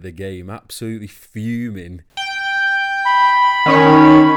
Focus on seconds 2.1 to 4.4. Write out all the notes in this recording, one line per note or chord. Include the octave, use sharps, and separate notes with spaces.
G5
B5
D#3 C#4 C#5